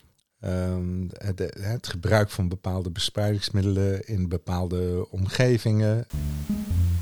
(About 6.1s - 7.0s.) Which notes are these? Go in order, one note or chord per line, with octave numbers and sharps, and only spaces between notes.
D2
G#3
F2